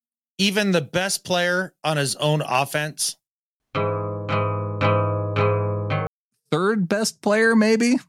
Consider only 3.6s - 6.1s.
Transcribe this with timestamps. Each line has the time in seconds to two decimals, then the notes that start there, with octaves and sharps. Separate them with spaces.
3.75 G#2 E3 G#3
4.29 G#2 E3 G#3
4.81 G#2 E3 G#3
5.36 G#2 E3 G#3
5.90 D#3 F#3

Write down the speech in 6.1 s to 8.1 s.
Third best player, maybe?